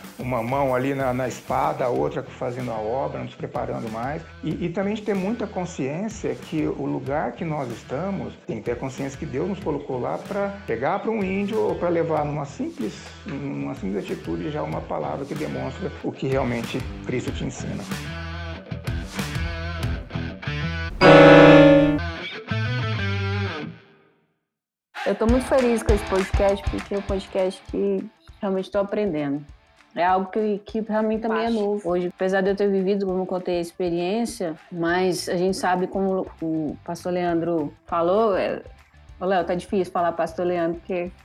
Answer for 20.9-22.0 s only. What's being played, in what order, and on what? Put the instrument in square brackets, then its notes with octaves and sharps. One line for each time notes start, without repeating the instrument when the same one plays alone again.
[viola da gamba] D#3 D4 [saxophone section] E3 F#3 [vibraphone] C#5